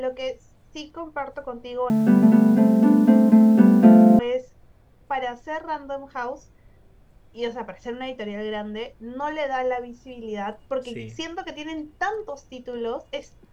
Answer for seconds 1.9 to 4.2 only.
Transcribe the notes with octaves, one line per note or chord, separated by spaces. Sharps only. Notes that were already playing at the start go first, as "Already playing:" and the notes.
Already playing: D3 A3
G3 B3
A3
G3 B3
A3 C4
B3 D4
A3 C4
A3 C4
G3 B3
F3 A3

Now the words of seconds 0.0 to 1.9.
lo que sí comparto contigo